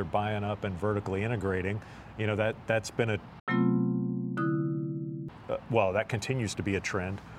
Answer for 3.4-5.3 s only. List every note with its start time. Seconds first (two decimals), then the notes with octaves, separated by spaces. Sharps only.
3.48 C3 F#3 A3 B3 C4 F4
4.37 D3 E4 D#6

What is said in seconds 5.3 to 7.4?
uh, well, that continues to be a trend.